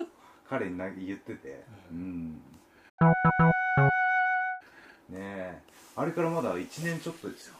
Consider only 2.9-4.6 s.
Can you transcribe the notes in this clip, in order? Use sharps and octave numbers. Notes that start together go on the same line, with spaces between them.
E3 F#5
E3
E3
C#3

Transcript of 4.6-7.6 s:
ねえ。あれからまだ1年ちょっとですよ。